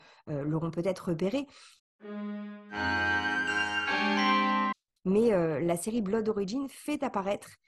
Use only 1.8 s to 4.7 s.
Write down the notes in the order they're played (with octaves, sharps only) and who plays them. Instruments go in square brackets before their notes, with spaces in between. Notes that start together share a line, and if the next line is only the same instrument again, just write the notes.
[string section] G#3
[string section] F2 D#4 F#6 [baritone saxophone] G#2 [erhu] G6
[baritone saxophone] G#2 [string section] F6 [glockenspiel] F7
[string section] G#3 D4 G4 [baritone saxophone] C#4
[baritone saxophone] C4 [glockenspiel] C6 B6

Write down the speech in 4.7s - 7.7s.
mais la série Blood Origin fait apparaître